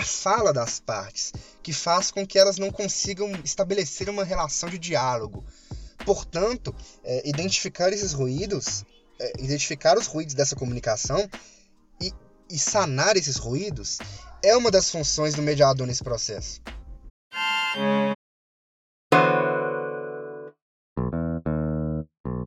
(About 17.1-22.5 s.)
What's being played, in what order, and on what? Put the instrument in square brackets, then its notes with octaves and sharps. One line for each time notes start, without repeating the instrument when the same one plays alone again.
[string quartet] A5 C6 F6 G6
C#3 G#3 C#4
[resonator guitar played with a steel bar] D3 E3 B3 F#4 C5 C#5
[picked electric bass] B1
E2
D#2
B1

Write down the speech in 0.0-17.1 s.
fala das partes, que faz com que elas não consigam estabelecer uma relação de diálogo. Portanto, é, identificar esses ruídos, é, identificar os ruídos dessa comunicação e, e sanar esses ruídos é uma das funções do mediador nesse processo.